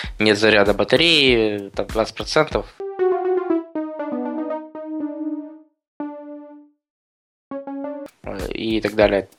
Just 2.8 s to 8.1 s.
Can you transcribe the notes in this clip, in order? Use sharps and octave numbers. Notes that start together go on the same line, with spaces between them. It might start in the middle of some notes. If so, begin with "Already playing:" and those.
Already playing: G4
F#4
F4
F#4
F4
E4
D#4
D4
B3
D4
D#4
D#4
D#4
D4
D4
C#4
C#4
D4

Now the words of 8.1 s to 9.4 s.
э, и так далее.